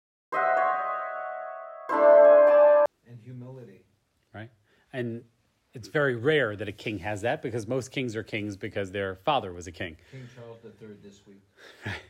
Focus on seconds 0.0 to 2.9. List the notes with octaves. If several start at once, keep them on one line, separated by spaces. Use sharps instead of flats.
C5 D#5 E5 F#5
C#5
A3 D4 E4 C5
G#5
D5 G#5 A5